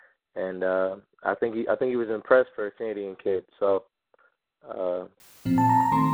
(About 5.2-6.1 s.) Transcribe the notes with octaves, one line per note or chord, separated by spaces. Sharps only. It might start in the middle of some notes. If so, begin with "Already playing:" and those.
A#2 F3 C4
A5
A#5
A#5
D#3 A3 C4 C6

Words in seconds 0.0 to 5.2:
And uh, I think he, I think he was impressed for a Canadian kid. So uh,